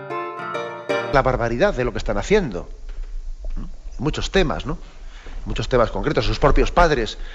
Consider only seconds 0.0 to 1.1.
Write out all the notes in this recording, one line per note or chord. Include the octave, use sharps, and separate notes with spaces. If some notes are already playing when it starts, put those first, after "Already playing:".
Already playing: C#3 G3
F4 A4
A#2 F3 A3
A#4 D5
A#2 G3 A#4 D5